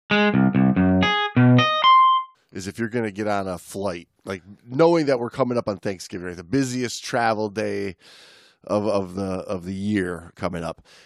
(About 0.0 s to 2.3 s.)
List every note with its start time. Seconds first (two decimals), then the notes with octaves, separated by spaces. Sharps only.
0.11 G#3
0.34 C2
0.55 C2
0.76 F#2
1.03 G#4
1.37 B2
1.58 D#5
1.84 C6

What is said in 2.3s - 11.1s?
is if you're going to get on a flight, like knowing that we're coming up on Thanksgiving, right, the busiest travel day of, of the of the year coming up.